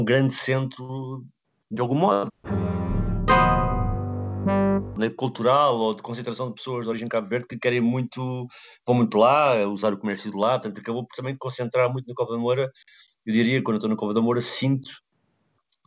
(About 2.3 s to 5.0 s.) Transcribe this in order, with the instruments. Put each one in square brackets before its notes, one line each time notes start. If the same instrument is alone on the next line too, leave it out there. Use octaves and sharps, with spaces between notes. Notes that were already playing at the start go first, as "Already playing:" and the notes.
[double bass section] F2 G#2 G3
[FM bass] D1
[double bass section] D#2 B2 F3 [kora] B3 C5 D#5
[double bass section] G1
[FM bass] G3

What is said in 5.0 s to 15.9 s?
né, cultural ou de concentração de pessoas de origem Cabo Verde que querem muito, vão muito lá, usar o comércio de lá, portanto acabou por também concentrar muito na Cova da Moura eu diria, quando estou na Cova da Moura, sinto que